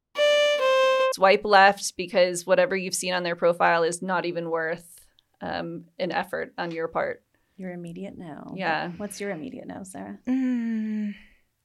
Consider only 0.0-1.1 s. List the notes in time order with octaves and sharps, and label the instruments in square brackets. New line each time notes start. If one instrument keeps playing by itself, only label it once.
[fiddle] D5
C5